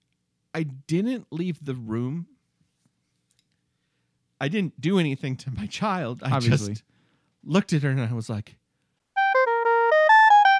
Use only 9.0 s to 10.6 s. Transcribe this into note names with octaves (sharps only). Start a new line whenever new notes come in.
G5
C5
A#4
A#4
D#5
A5
G#5
G5